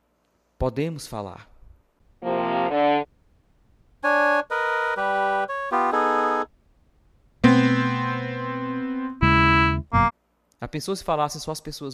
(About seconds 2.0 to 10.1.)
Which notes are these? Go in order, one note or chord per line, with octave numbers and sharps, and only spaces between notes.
C3 F3 A#3
D3
D4 C#5 G#5
A#4 B4 D#5
G3 G4 B4
C#5
B3 F4 G4
B3 D#4 G#4 A4
B2 A3 B3 C4
D#2 C#3 G#3 E4
G1 F#2 B2 A#3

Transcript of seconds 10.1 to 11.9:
A pessoa se falassem só as pessoas